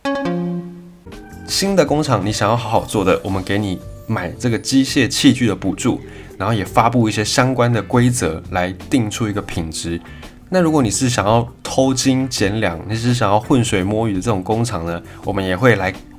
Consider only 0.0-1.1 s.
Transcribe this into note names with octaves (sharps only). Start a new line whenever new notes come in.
C#4
C#4
F3